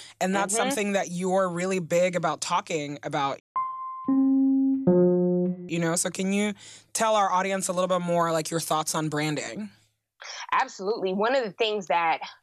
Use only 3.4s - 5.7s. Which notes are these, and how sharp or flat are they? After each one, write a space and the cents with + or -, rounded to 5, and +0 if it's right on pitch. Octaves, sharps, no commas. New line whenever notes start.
C6 -5
C4 +45
F3 +40